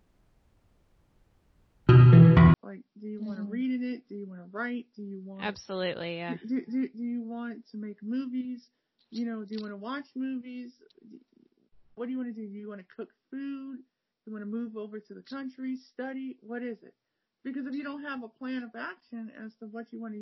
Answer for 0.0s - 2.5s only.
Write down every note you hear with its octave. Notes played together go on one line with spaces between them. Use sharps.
B2
E3
E2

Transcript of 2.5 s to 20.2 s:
Like, do you want to mm. read in it? Do you want to write? Do you want absolutely, yeah. Do, do, do you want to make movies? You know, do you want to watch movies? What do you want to do? Do you want to cook food? Do you want to move over to the country, study? What is it? Because if you don't have a plan of action as to what you want to